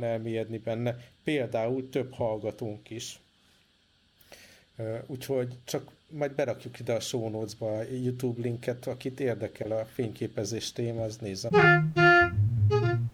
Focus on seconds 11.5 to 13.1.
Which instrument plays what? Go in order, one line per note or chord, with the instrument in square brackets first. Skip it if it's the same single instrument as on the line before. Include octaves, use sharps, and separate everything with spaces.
[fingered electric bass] F3 [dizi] G#4
[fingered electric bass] D#3 [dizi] F4
[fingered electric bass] D#3 [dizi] F4
[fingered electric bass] F2
G#2
A#2
G#2
[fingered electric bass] A#2 [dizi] G#4
[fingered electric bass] C#3 [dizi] F4
[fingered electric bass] A#2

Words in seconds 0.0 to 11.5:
elmélyedni benne, például több hallgatónk is. Úgyhogy csak majd berakjuk ide a show notes-ba YouTube linket, akit érdekel a fényképezés téma, az nézze